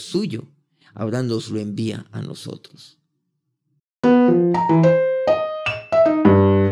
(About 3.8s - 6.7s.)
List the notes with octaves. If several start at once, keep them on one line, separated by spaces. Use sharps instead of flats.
B3
F3
A#5
E3
C5
D#5
E7
E5
D#4
G2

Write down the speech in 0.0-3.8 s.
suyo, ahora nos lo envía a nosotros.